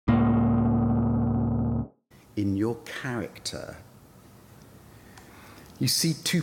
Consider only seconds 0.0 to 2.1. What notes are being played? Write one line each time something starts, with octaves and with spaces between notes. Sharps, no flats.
C#2 A2 A#3